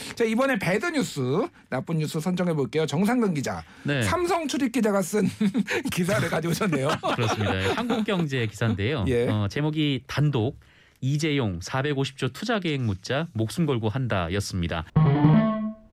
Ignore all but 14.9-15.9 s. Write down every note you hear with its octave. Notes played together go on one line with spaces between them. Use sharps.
D#3
C#3
D4
D#3
A3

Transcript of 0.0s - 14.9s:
자 이번에 배드 뉴스 나쁜 뉴스 선정해 볼게요. 정상근 기자, 네. 삼성 출입 기자가 쓴 기사를 가져오셨네요. 그렇습니다. 한국경제 기사인데요. 예. 어, 제목이 단독 이재용 450조 투자 계획 묻자 목숨 걸고 한다였습니다.